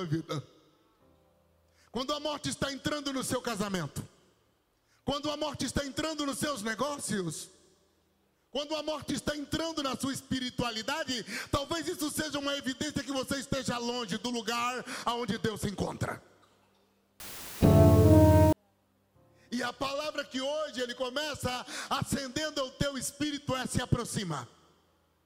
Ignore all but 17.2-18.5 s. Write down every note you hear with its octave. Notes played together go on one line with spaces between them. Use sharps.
F2 G#2 D3 A3
D#4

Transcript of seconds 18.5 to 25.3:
E a palavra que hoje ele começa acendendo o teu espírito é se aproxima.